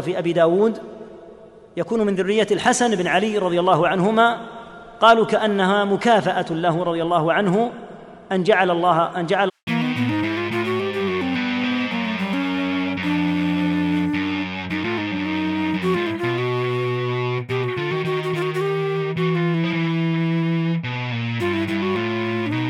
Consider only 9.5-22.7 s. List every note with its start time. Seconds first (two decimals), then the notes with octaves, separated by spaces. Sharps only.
9.68 E3 A#3
9.81 D#3 B3
9.96 A#2 B3
10.09 G#2 D#4
10.23 G#2 E4
10.37 F4
10.51 A2 F4
10.65 F#4
10.79 G#2 G4
10.93 G4
10.99 G2
11.08 F#2 F#4
11.21 C4
11.35 G2 B3
11.63 G#2
11.91 F#2 A#3
12.05 A3
12.18 G3
12.33 C#4
12.97 F#2
13.03 F2 D4
14.14 F#2
14.70 F#2 D#4
14.84 A2 F4
14.98 G#2 D#4
15.11 F#2 D4
15.26 D#4
15.74 F#2
15.82 F2 F#4
15.94 G#2 F4
16.06 E4
16.19 B2 F4
16.38 F#4
17.49 B2 G4
17.64 F#4
17.77 D3 F4
17.91 D#3 F#4
18.05 D#3 F#4
18.23 F#4
18.33 D#3 F4
18.42 F#4
18.54 F#4
18.61 G4
19.16 E3 F#4
19.35 F4
19.54 E4
19.64 F3
19.73 E3
20.84 B2
21.12 A#2
21.40 G2 F4
21.53 E4
21.68 G2 E4
21.82 F#4
21.96 A2 F4
22.46 D4
22.51 B2 D#4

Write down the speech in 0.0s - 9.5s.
في أبي داود يكون من ذرية الحسن بن علي رضي الله عنهما. قالوا كأنها مكافأة له رضي الله عنه أن جعل الله أن جعل